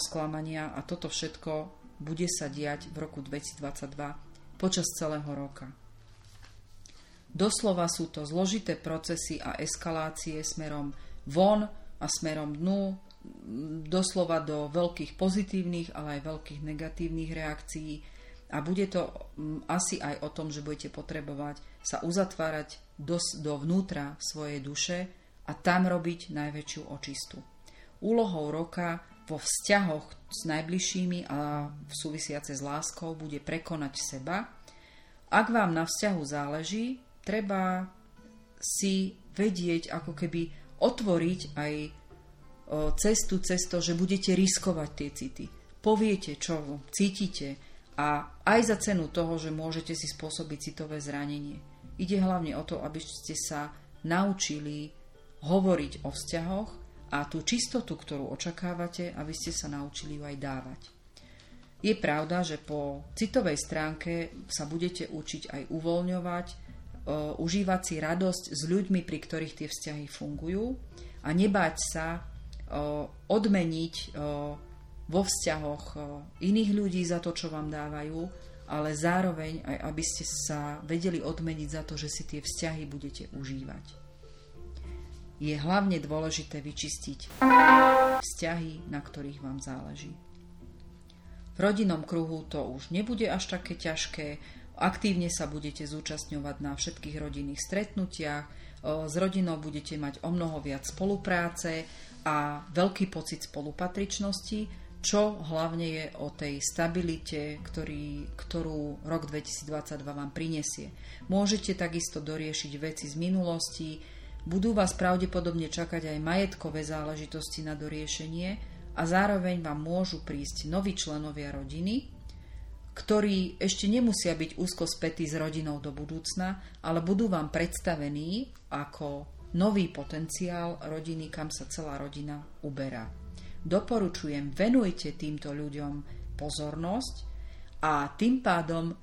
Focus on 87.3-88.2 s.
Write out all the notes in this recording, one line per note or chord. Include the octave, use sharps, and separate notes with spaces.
C4
B4
D#4
C4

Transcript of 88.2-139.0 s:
vzťahy, na ktorých vám záleží. V rodinnom kruhu to už nebude až také ťažké, aktívne sa budete zúčastňovať na všetkých rodinných stretnutiach, s rodinou budete mať o mnoho viac spolupráce a veľký pocit spolupatričnosti, čo hlavne je o tej stabilite, ktorý, ktorú rok 2022 vám prinesie. Môžete takisto doriešiť veci z minulosti, budú vás pravdepodobne čakať aj majetkové záležitosti na doriešenie a zároveň vám môžu prísť noví členovia rodiny, ktorí ešte nemusia byť úzko spätí s rodinou do budúcna, ale budú vám predstavení ako nový potenciál rodiny, kam sa celá rodina uberá. Doporučujem, venujte týmto ľuďom pozornosť a tým pádom